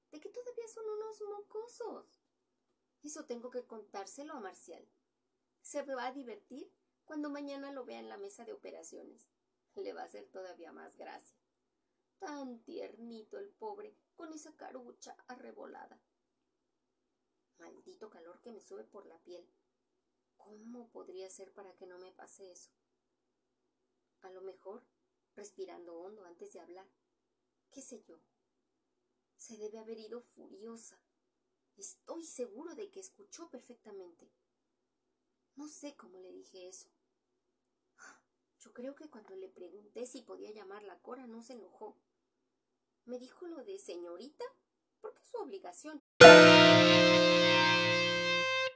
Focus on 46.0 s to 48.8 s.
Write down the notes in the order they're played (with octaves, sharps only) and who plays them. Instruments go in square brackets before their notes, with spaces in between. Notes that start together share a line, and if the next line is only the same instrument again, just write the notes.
[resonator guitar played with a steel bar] F3 D#4 [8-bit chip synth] B4 [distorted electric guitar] C5 A#5 [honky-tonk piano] E5 F6